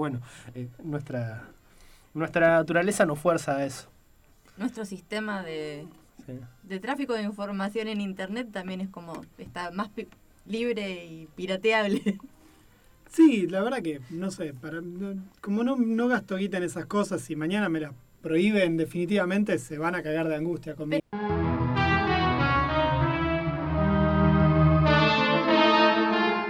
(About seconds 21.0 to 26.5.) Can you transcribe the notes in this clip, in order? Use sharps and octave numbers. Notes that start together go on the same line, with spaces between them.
G#3
E2
B2
B2
E2 G4
G#3
E2 F#4
B2
D2 C#4
D2
D2 D#4
C3
D2 E4
E3
E3
D2
D#2 D#4
G3
D#2
G3
D#3
D#2
D#3
D#3
A3 D4
A3
C4
E4
A3 D#4
A3
E4
A3
G#3 F4
G#3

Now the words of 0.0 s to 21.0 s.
bueno, eh, nuestra, nuestra naturaleza nos fuerza a eso. nuestro sistema de, Sí. de tráfico de información en Internet también es como, está más pi- libre y pirateable. Sí, la verdad que, no sé, para, no- como no, no gasto guita en esas cosas, si mañana me las prohíben definitivamente se van a cagar de angustia conmigo.